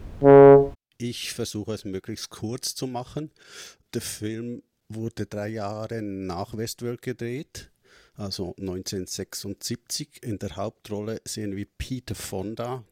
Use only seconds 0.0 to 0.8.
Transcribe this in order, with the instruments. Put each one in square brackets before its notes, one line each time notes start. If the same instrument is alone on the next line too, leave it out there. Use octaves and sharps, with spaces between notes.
[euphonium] C#3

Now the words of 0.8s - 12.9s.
Ich versuche es möglichst kurz zu machen. Der Film wurde drei Jahre nach Westworld gedreht, also 1976. In der Hauptrolle sehen wir Peter Fonda.